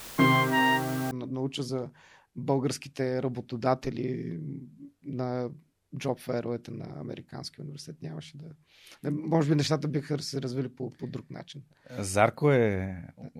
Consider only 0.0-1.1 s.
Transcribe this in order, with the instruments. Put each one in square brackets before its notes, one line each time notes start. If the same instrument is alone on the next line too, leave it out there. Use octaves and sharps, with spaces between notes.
[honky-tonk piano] C3 D#3 [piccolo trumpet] C6
[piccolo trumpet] A#5